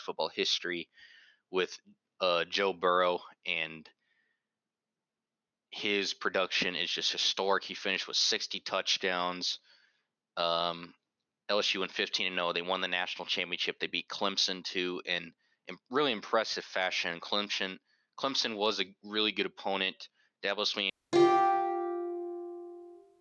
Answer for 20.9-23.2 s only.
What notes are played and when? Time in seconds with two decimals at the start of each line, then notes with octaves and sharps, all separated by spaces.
21.13 F4 G4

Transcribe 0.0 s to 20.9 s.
football history, with uh, Joe Burrow and his production is just historic. He finished with 60 touchdowns. Um, LSU went 15 and 0. They won the national championship. They beat Clemson too in, in really impressive fashion. Clemson Clemson was a really good opponent. Dabo Swinney